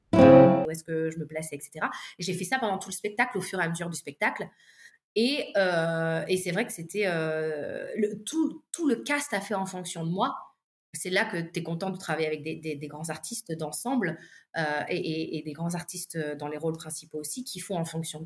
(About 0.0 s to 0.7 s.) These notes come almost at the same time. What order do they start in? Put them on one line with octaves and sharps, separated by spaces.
E4 F#3 C4 C#3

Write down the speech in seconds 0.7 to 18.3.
où est-ce que je me plaçais, etc. Et j'ai fait ça pendant tout le spectacle, au fur et à mesure du spectacle. Et, euh, et c'est vrai que c'était euh, tout, tout le cast a fait en fonction de moi, c'est là que tu es content de travailler avec des, grands artistes d'ensemble euh, et, des grands artistes dans les rôles principaux aussi qui font en fonction de